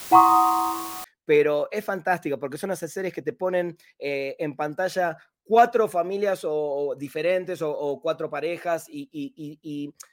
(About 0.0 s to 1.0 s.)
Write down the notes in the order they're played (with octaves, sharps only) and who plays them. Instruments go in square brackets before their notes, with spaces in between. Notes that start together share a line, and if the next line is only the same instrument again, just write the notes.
[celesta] E4 F#5 A#5 C6 C#6 D#6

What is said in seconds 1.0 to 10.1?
pero es fantástica porque son esas series que te ponen eh, en pantalla cuatro familias o, diferentes o, cuatro parejas y,